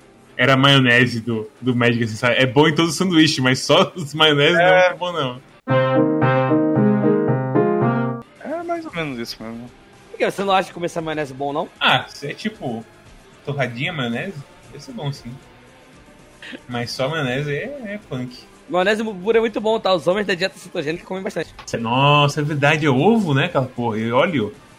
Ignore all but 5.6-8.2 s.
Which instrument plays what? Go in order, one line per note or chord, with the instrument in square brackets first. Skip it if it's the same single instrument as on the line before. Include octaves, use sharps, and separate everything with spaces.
[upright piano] C3 [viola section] C4
[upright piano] D#3 A#3 D#4
[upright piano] C3 [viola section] C4
[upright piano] D#3 A#3 D#4
[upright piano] C3 [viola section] G#3
[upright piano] D#3 A#3 D#4
C3
F3 G#3 F4 G#4
[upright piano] C3 [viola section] A#3